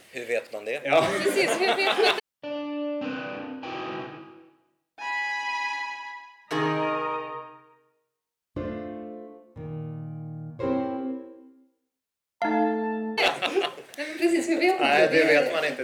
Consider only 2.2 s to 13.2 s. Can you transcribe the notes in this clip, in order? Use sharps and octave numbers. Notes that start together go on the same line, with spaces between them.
D4 D5
C4 D4 A#4 B4
D#4 E4 F#4 B4 G5 G#5
G#5 B5
C3 D#3 G#4 A#4 D#5 A#5
A3 D4 F4 C5
A#2 D#3
C4 E4 G4 A#4 C5 C#5
A3 D#4 F5 A5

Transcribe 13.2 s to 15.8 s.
man det? Nej, precis, hur vet man Nej, det vet man inte.